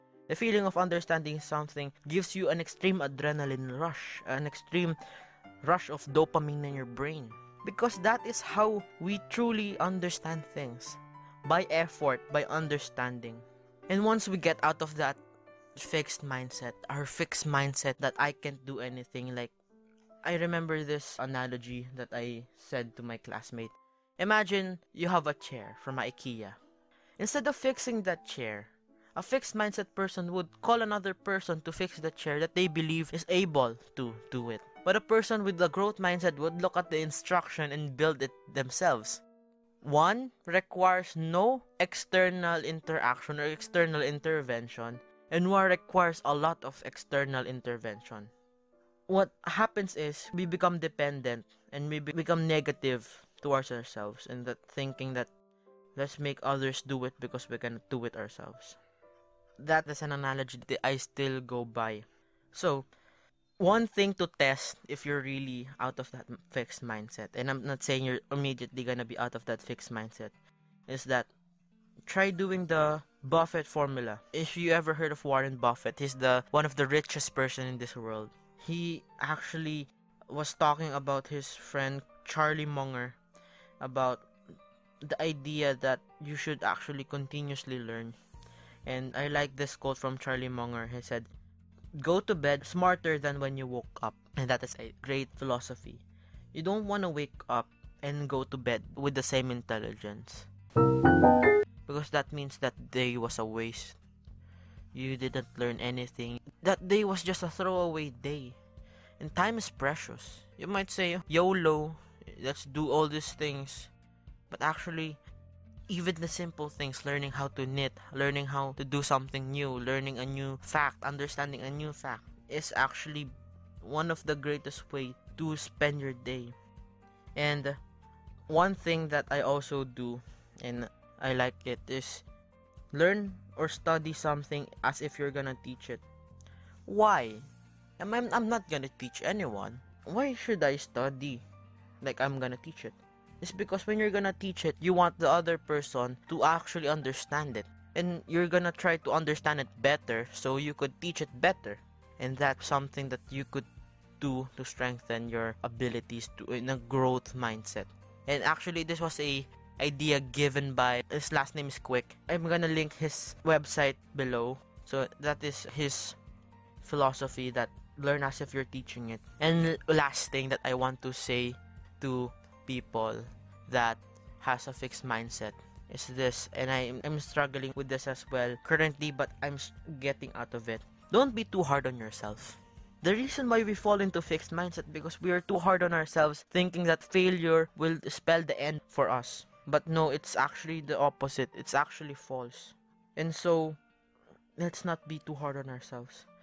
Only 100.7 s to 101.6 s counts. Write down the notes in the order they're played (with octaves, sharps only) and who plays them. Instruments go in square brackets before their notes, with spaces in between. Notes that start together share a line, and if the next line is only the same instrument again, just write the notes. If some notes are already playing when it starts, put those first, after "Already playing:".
[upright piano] C2 A#4 E6
F2 D#3 G5 F#6
B3 D#5 G5 A5
G#4 A6 C7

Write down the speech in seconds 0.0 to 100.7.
The feeling of understanding something gives you an extreme adrenaline rush, an extreme rush of dopamine in your brain. Because that is how we truly understand things by effort, by understanding. And once we get out of that fixed mindset, our fixed mindset that I can't do anything, like I remember this analogy that I said to my classmate. Imagine you have a chair from IKEA. Instead of fixing that chair, a fixed mindset person would call another person to fix the chair that they believe is able to do it. But a person with a growth mindset would look at the instruction and build it themselves. One requires no external interaction or external intervention, and one requires a lot of external intervention. What happens is we become dependent and we become negative towards ourselves and that thinking that let's make others do it because we cannot do it ourselves that is an analogy that I still go by. So, one thing to test if you're really out of that fixed mindset, and I'm not saying you're immediately gonna be out of that fixed mindset, is that try doing the Buffett formula. If you ever heard of Warren Buffett, he's the one of the richest person in this world. He actually was talking about his friend Charlie Munger about the idea that you should actually continuously learn and I like this quote from Charlie Munger. He said, Go to bed smarter than when you woke up. And that is a great philosophy. You don't want to wake up and go to bed with the same intelligence.